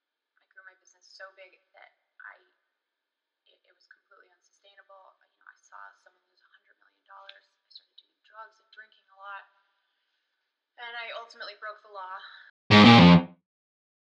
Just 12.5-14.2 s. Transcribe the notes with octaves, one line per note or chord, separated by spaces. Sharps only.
G#2
A#2
F2